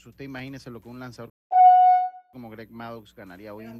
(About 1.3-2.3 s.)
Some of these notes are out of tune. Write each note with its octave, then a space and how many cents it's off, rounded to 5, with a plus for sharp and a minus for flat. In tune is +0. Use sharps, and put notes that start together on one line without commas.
F#5 -20